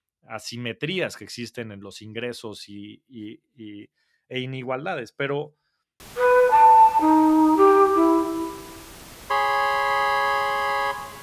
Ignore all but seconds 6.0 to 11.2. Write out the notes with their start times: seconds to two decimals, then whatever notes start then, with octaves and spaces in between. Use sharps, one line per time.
6.17 B4
6.51 A5
7.01 D#4
7.57 G4
7.95 E4
9.30 G#4 C#5 B5 C6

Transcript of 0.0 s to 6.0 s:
asimetrías que existen en los ingresos y, y, e inigualdades, pero